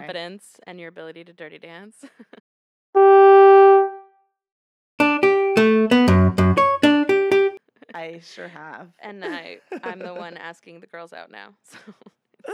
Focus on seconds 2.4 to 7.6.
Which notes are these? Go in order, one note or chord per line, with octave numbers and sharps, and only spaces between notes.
G4
D4
G4
A3
B3
F#2
F#2
C#5
D4
G4
G4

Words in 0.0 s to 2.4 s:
confidence and your ability to dirty dance.